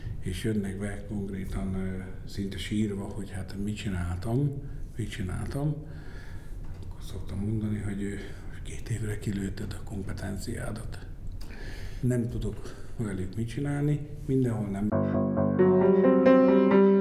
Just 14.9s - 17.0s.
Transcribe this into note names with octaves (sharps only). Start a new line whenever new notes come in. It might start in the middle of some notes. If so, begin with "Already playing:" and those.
G1
G1
G1
F#3
G3
C4
C4
G3
G3